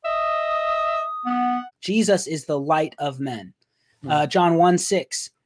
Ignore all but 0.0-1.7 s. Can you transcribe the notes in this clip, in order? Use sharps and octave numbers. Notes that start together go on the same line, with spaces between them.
D#5 E5 D#6
B3 F#5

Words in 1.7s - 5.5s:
Jesus is the light of men. Uh, John 1 6.